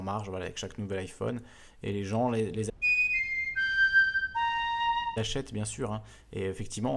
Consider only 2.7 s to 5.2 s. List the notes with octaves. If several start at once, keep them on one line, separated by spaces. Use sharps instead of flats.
D#7
C7
G6
A#5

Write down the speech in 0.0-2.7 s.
marge avec chaque nouvel iPhone, et les gens les,